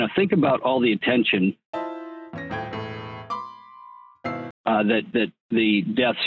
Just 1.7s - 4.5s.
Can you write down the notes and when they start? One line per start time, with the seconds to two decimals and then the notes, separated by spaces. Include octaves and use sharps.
1.73 E4 F4 C5 D#5 E5 A5
2.33 E2 C#4 A#6
2.50 D#1 A2 G5 G#6
2.71 E1 A2
3.30 B5 C6 D6
4.24 G#1 B2 E4 F5 E6 C7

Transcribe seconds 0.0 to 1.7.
know, think about all the attention